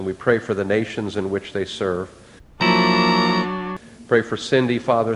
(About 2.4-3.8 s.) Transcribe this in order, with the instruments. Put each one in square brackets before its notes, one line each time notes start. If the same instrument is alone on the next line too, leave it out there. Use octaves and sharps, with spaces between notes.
[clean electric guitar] F3 E4 [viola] F#3 D4 [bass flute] A#3 [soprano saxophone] A#5